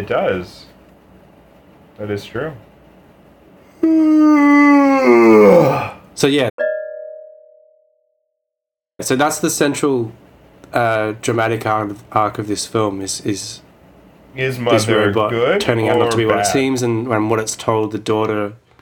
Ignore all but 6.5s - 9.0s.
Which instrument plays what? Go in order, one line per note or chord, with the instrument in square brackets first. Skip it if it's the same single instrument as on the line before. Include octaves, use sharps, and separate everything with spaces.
[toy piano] B4 D5 D#5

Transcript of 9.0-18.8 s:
So that's the central uh, dramatic arc, arc of this film. Is is Is this mother robot good turning out not to be what it seems, and, and what it's told the daughter